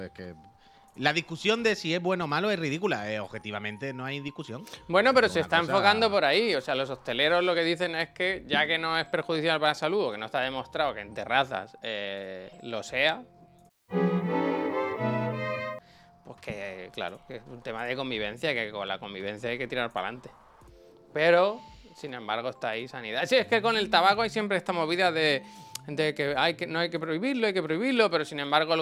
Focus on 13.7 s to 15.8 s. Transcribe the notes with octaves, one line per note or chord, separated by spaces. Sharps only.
F3 F#3 C4 G4 G#4 B4
C#4 D#4 G4 A4 B4
G4 A4 C5
B2 A3 D#4 A4 B4 E5
C5 D#5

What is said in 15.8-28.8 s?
pues que, claro, que es un tema de convivencia, que con la convivencia hay que tirar para adelante. Pero, sin embargo, está ahí sanidad. Sí, es que con el tabaco hay siempre esta movida de, de que, hay que no hay que prohibirlo, hay que prohibirlo, pero sin embargo el